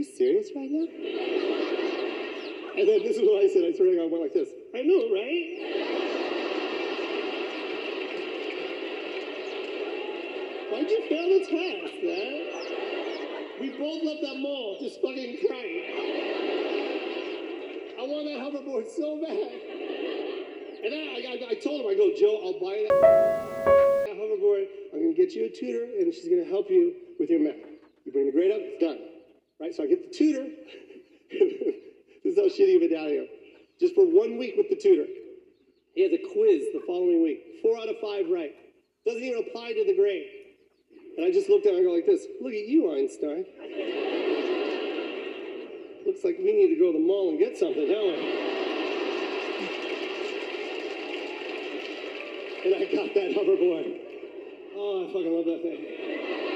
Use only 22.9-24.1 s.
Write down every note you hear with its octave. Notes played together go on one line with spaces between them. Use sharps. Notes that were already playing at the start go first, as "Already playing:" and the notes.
Already playing: C#5
E5
C#5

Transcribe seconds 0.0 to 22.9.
serious right now? And then this is what I said. I swear to God, I went like this. I know, right? Why'd you fail the test, man? We both left that mall just fucking crying. I want that hoverboard so bad. And then I, I, I told him, I go, Joe, I'll buy you